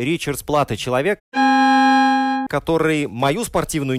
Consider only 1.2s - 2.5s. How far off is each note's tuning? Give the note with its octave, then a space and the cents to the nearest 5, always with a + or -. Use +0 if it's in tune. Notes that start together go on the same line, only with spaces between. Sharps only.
C4 +0 G#5 -30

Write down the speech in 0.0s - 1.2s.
Ричард Сплата, человек,